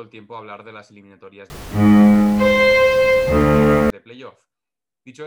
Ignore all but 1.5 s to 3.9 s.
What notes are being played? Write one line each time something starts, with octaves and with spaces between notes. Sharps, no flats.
G#2
C5
D2